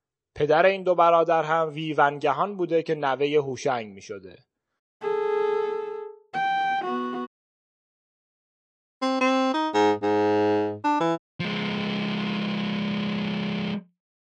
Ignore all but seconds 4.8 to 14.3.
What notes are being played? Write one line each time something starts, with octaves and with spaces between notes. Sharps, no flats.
G#4 A4
G5
B3 F#4
C4
C4
D#4
G#2
G#2
D4
E3
F3 G#3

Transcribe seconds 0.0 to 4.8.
پدر این دو برادر هم ویونگهان بوده که نوه هوشنگ می شده.